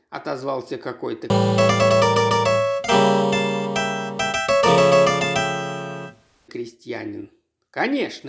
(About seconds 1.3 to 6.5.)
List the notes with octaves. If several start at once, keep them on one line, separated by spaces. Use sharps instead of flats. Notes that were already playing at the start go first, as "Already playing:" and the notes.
Already playing: A2 E3 G3
C#5 E5
D5 F5
C#5 E5
C#5 E5
A#4 D5
A#4 D5
A#4 D5
C#5 E5
F5
C#3 G3 A#3 E5 G5
F5 A5
E5 G5
E5 G5
E5 G5
C#5 E5
C#3 F3 A3 A#4 D5
C#5 E5
C#5 E5
D5 F5
F5 A5
E5 G5